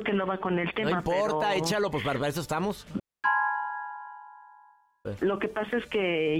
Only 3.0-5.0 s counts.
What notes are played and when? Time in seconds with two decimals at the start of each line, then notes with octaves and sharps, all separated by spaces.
3.24 G#5 A5 B5 C6 F6 G#6